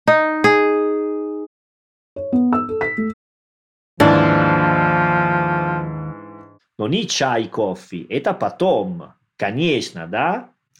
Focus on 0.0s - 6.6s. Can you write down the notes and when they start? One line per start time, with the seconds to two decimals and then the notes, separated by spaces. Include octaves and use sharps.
0.07 D#4
0.44 G#4
2.16 C#5
2.32 B3
2.53 E6
2.69 A4
2.81 B6
2.98 A3
4.00 D#2 G#2 E3 F3 D4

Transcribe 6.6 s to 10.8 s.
но не чай, кофе. Это потом. Конечно, да?